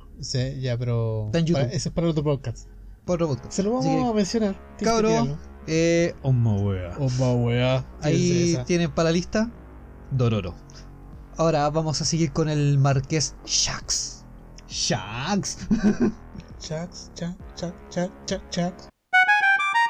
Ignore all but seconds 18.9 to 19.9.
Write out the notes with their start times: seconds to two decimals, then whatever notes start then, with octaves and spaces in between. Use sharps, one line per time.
19.14 F#5
19.28 G#5
19.42 G5
19.59 D6
19.75 A#5